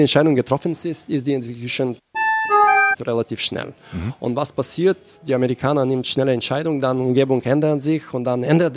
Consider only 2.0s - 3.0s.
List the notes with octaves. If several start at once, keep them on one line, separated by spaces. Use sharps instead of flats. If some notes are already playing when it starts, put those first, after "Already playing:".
A5
G#4
G5